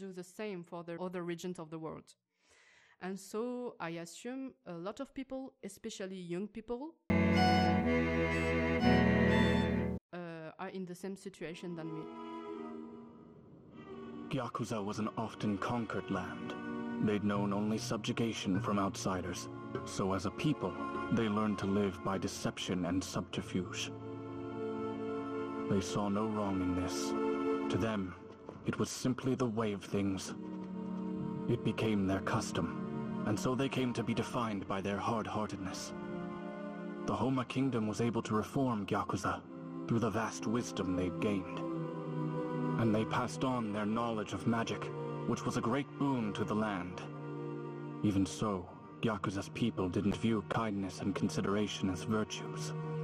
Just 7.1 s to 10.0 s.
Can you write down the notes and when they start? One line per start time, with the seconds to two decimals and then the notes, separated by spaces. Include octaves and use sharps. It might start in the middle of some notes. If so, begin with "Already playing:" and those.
Already playing: F#2 E3 A3
7.32 F#5
7.81 E2 E3 B3
8.30 E5
8.79 E2 B2 F#3 A3 F#5
9.28 A5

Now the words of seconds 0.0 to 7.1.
do the same for the other regions of the world. And so I assume a lot of people, especially young people,